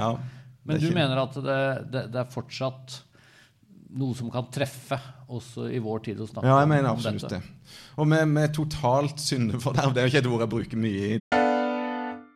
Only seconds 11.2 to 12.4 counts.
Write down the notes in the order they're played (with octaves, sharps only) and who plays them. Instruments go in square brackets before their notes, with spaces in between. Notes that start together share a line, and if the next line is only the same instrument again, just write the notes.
[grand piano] B3 D4 A4 F5 F#5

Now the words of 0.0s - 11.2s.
Ja, Men er du ikke- mener at det, det, det er fortsatt noe som kan treffe også i vår tid å snakke om dette. Ja, jeg mener absolutt det. Og med, med totalt syndeforderv Det er jo ikke et ord jeg bruker mye i